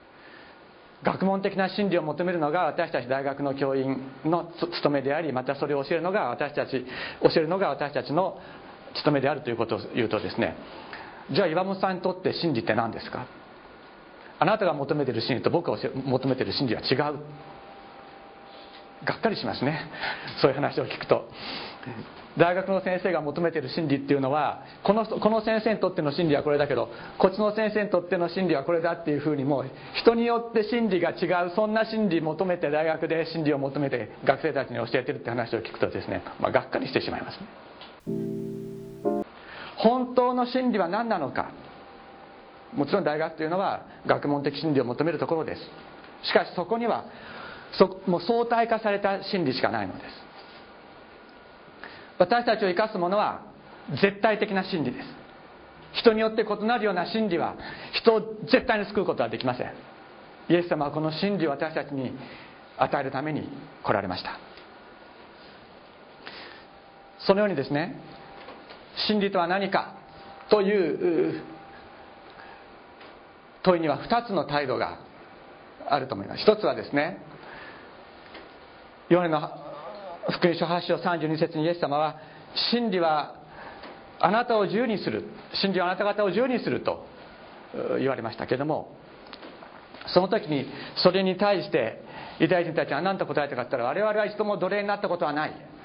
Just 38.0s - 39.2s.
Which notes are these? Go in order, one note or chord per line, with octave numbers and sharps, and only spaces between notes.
C3 E3 A3
G#3 D4 F4